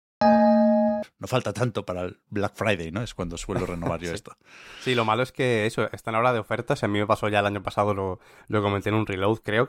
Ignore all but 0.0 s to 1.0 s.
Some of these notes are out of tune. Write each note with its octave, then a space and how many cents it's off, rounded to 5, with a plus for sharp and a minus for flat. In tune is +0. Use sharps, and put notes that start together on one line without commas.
A3 +40 D#5 +0 G#5 +0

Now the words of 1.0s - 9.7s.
No falta tanto para el Black Friday, ¿no? Es cuando suelo renovar yo esto. Sí, lo malo es que eso, están ahora de ofertas. A mí me pasó ya el año pasado, lo, lo comenté en un reload, creo,